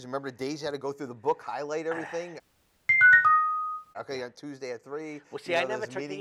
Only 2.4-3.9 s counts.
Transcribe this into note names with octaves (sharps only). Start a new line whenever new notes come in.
C7
F#6
A#6
D#6